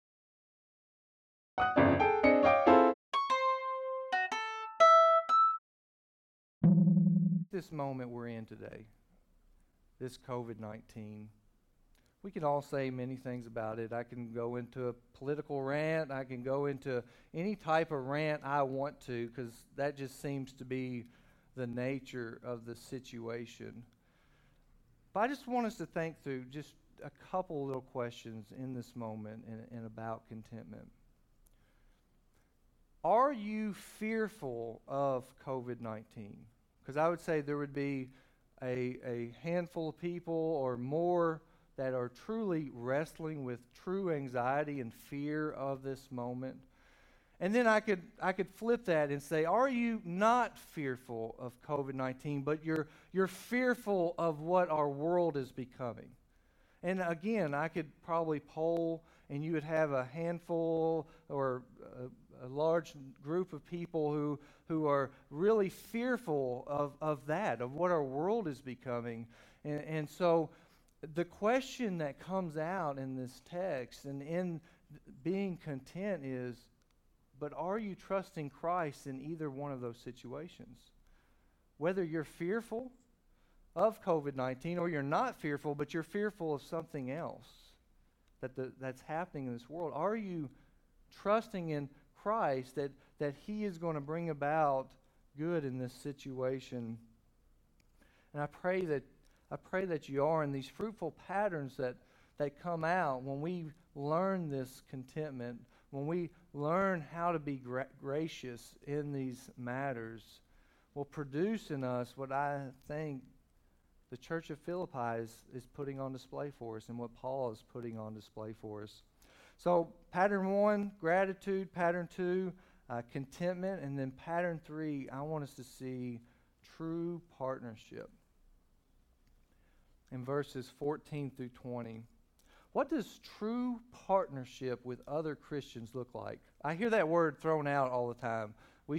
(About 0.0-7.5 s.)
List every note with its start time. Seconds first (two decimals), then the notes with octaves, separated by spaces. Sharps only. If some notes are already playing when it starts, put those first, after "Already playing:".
1.58 F#5 D#6 F#6
1.76 G1 F2 C#3 D5
2.00 G#4 A4 G5
2.23 C4 D4 G#4 D#5 C#7
2.43 C#5 D#5 F5 G5 D6
2.66 C4 E4 F4 G#4 A4 C5
3.13 C#6
3.30 C5
4.12 F#4
4.32 A4
4.80 E5
5.29 E6
6.64 E3 F#3 G3